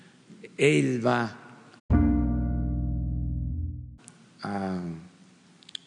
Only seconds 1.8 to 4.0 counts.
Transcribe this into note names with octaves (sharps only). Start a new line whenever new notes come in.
B1 E2 A#3 D4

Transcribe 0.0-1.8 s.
Él va